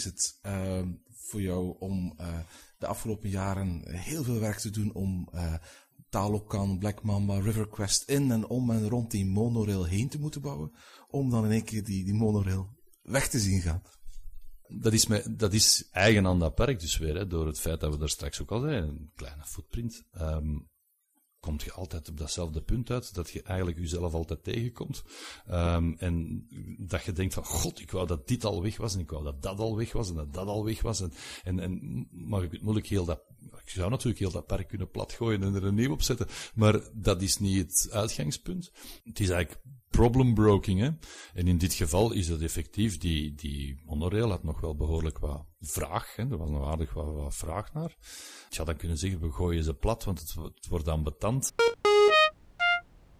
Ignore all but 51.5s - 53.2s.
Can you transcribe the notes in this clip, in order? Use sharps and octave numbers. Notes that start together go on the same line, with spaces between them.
A#4
G#4
D#5
F5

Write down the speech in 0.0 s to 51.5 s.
het uh, voor jou om uh, de afgelopen jaren heel veel werk te doen om Talokan, Black Mamba, River Quest in en om en rond die monorail heen te moeten bouwen, om dan in één keer die, die monorail weg te zien gaan. Dat is, me, dat is eigen aan dat park dus weer, hè, door het feit dat we daar straks ook al zeiden, een kleine footprint. Um, komt je altijd op datzelfde punt uit, dat je eigenlijk jezelf altijd tegenkomt. Um, en dat je denkt van, god, ik wou dat dit al weg was, en ik wou dat dat al weg was, en dat dat al weg was. En, en, en mag ik moeilijk heel dat, ik zou natuurlijk heel dat park kunnen platgooien en er een nieuw op zetten, maar dat is niet het uitgangspunt. Het is eigenlijk problem broking, hè. En in dit geval is het effectief, die, die monorail had nog wel behoorlijk wat vraag, hè. Er was nog aardig wat, wat vraag naar. Ik had dan kunnen zeggen, we gooien ze plat, want het, het wordt dan betand,